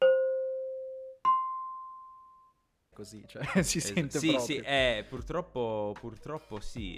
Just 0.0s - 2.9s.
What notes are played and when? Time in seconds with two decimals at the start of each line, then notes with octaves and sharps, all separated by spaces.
0.02 C5
1.25 C6